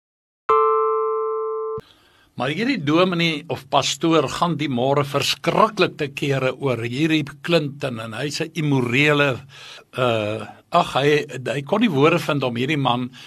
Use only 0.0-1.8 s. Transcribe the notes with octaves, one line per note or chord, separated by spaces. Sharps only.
A4 C6 D6 E6